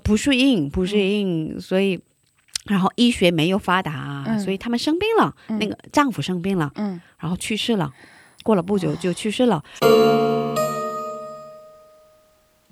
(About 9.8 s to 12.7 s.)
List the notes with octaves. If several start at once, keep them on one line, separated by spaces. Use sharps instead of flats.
D2 A#3 F5
D#5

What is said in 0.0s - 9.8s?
不适应，不适应，所以，然后医学没有发达，嗯。所以他们生病了，嗯。那个丈夫生病了，嗯，然后去世了。过了不久就去世了，